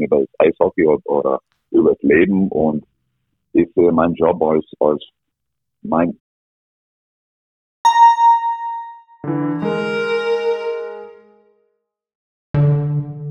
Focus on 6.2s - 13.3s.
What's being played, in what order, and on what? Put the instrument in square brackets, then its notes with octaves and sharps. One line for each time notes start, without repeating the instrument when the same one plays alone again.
[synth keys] A#5
[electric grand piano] D3 E3
[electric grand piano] G#3 [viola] A#4
[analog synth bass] D3